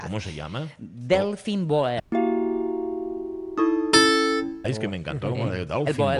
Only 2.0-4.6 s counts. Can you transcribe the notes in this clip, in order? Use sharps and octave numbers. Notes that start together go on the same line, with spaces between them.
A#3 E4 F#4 G4 F5
D#4 E4 A4 C#6 D#6
C#4 E4 A4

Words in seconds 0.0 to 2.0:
¿Cómo se llama? Delphine Boel.